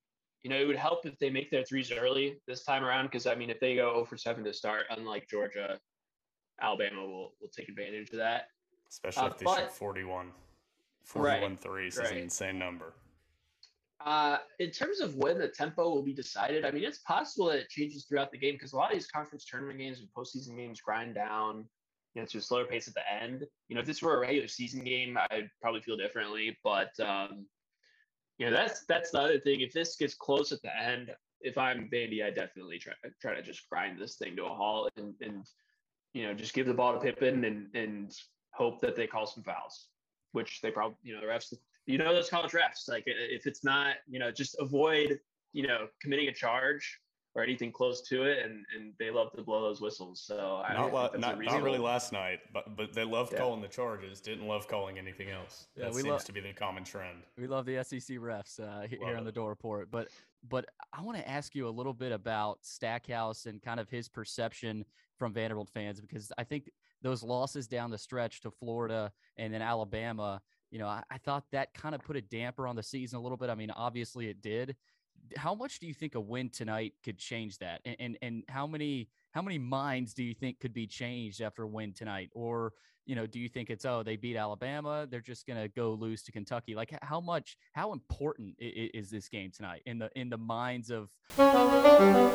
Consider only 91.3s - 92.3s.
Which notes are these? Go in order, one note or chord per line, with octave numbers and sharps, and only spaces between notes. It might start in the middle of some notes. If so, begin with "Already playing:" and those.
C#4
B3
C#4
D4
G3
B3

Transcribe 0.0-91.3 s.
You know, it would help if they make their threes early this time around because I mean, if they go 0 for 7 to start, unlike Georgia, Alabama will will take advantage of that. Especially uh, if they but, shoot 41. 41 right, threes right. is an insane number. Uh, in terms of when the tempo will be decided, I mean, it's possible that it changes throughout the game because a lot of these conference tournament games and postseason games grind down you know, to a slower pace at the end. You know, if this were a regular season game, I'd probably feel differently. But um, you know, that's that's the other thing. If this gets close at the end, if I'm Vandy, I definitely try try to just grind this thing to a halt and and you know just give the ball to Pippen and and hope that they call some fouls, which they probably you know the refs. You know those college refs. Like if it's not, you know, just avoid you know committing a charge or anything close to it, and and they love to blow those whistles. So I not la- not, not really last night, but but they loved yeah. calling the charges, didn't love calling anything else. Yeah, that seems lo- to be the common trend. We love the SEC refs uh, here on the Dore Report, but but I want to ask you a little bit about Stackhouse and kind of his perception from Vanderbilt fans because I think those losses down the stretch to Florida and then Alabama. You know, I, I thought that kind of put a damper on the season a little bit. I mean, obviously it did, how much do you think a win tonight could change that? And, and and how many how many minds do you think could be changed after a win tonight? Or you know do you think it's oh they beat alabama they're just to go lose to kentucky? Like how much how important is this game tonight in the in the minds of